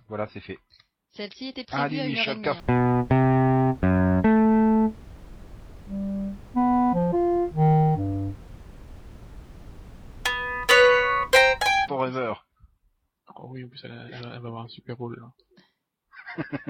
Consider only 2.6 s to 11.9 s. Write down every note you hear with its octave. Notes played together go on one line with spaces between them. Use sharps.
B2
C3
F#2
A3
G3
B3
F3
F4
D#3
G2
B3
B3 B4 C#5
C5 G5 A#5
G5 G#5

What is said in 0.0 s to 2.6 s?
Voilà, c'est fait. Celle-ci était prévue Allez, à une heure plus.